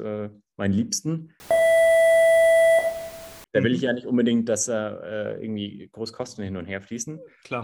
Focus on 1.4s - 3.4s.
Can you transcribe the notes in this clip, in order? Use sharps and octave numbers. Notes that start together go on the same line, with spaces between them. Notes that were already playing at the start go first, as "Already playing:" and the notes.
E5